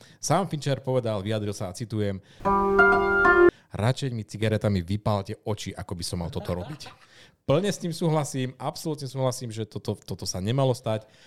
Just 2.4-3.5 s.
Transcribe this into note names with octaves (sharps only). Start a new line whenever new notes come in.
G3
F5
F5
F4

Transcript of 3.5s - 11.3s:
radšej mi cigaretami vypálte oči, ako by som mal toto robiť. Plne s tým súhlasím, absolútne súhlasím, že toto, toto sa nemalo stať.